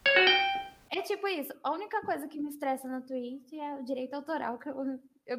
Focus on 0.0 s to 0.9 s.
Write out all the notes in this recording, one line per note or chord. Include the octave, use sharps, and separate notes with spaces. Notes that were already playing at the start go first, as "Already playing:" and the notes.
C#5
F#4
G5